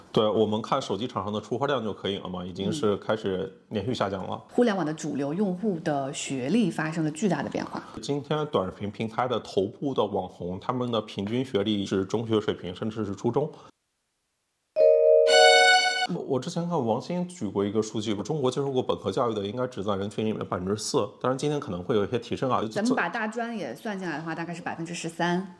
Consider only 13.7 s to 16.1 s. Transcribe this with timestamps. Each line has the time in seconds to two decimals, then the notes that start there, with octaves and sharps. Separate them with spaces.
14.76 A#4 C#5 D#5
15.28 F#5 F#6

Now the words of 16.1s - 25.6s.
我之前看王鑫举过一个数据，中国接受过本科教育的应该只占人群里面百分之四，当然今天可能会有一些提升啊。咱们把大专专也算进来的话，大概是百分之十三。